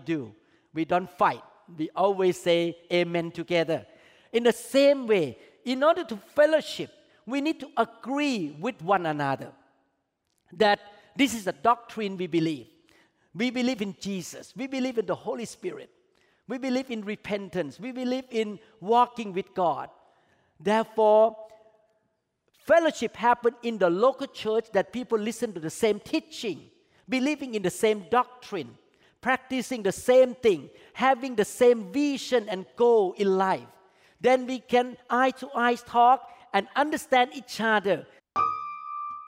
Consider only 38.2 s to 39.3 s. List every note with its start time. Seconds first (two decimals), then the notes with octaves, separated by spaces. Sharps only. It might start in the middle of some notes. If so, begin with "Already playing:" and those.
38.36 D6 D#6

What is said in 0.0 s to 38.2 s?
do. We don't fight. We always say amen together. In the same way, in order to fellowship, we need to agree with one another that this is a doctrine we believe. We believe in Jesus. We believe in the Holy Spirit. We believe in repentance. We believe in walking with God. Therefore, Fellowship happened in the local church that people listen to the same teaching, believing in the same doctrine, practicing the same thing, having the same vision and goal in life. Then we can eye to eye talk and understand each other.